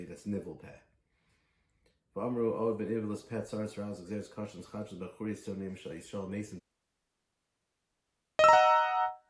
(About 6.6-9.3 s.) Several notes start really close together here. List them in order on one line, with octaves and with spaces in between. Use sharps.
D#5 E6 A#5 F#5